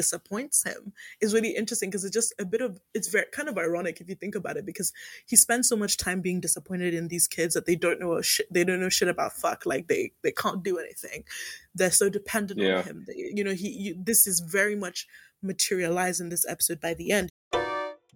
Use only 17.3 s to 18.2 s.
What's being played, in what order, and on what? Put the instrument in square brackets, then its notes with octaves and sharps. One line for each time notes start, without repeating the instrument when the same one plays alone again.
[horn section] D#4 F#4 D5 [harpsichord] F4 A4 B4